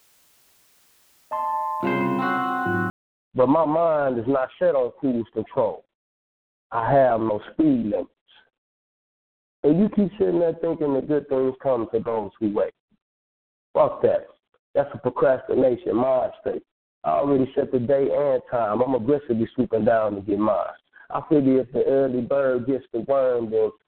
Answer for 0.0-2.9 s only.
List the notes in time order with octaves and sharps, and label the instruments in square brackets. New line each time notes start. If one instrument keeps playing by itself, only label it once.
[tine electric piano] D#5 A5 C6
[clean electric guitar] C2 C#3 C5 [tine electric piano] F4
[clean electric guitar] C4 F#4 [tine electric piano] G5 C6
[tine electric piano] G#2 F#3 F4